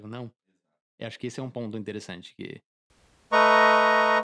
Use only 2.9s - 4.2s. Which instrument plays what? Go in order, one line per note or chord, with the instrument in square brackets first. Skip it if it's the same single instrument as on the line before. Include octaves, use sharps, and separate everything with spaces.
[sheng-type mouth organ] A3 B4 D#5 A#5 C#6